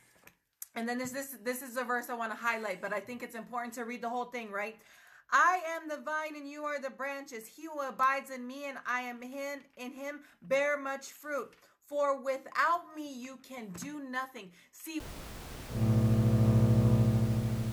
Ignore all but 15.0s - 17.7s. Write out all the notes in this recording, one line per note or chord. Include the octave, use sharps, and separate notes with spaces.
B1 A2